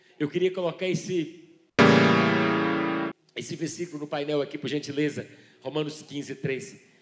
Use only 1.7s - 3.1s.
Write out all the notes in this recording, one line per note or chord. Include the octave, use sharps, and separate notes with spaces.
A2 C#3 E3 G3 A#3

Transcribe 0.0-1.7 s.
Eu queria colocar esse,